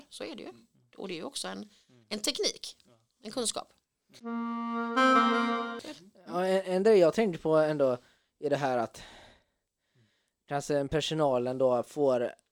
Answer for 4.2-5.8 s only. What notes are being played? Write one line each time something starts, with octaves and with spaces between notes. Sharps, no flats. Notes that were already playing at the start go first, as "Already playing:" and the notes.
A#3
C4
A#3
A#3